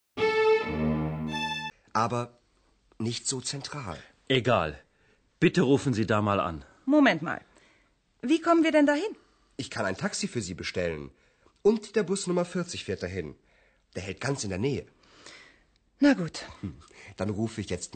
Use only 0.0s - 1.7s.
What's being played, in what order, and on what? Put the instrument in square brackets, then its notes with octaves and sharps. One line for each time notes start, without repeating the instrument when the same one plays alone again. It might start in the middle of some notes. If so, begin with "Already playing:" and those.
[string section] A4
D#2
A5